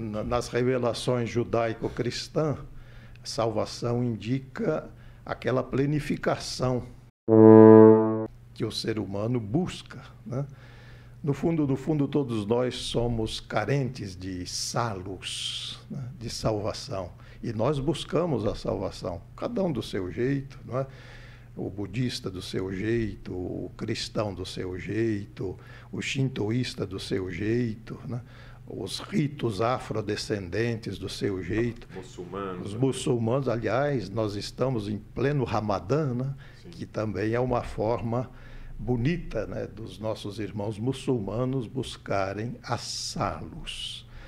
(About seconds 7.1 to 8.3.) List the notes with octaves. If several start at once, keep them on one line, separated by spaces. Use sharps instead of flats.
A2